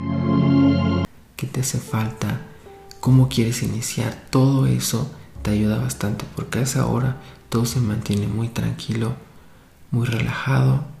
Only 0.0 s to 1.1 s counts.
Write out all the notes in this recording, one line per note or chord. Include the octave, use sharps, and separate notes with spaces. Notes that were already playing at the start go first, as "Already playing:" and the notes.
Already playing: F#2 C#3 F3 A3 C#4 C6
F6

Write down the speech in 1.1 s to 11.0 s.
qué te hace falta, cómo quieres iniciar. Todo eso te ayuda bastante porque a esa hora todo se mantiene muy tranquilo, muy relajado,